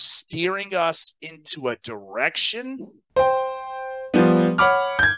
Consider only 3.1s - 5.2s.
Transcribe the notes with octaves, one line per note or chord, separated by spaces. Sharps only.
C5 G5
F3 G3 B3
C#5 F#5 B5 D6 F6
G6 G#6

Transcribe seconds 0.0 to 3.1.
steering us into a direction